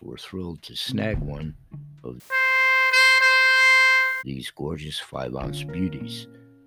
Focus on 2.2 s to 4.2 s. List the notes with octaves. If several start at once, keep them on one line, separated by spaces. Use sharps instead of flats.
C5
C5
C5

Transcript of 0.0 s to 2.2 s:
were thrilled to snag one of